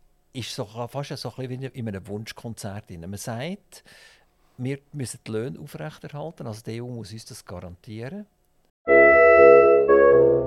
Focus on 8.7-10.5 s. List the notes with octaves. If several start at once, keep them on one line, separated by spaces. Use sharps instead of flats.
C#2 E5
C#2
C#2
C#2
C#2 C#5
C3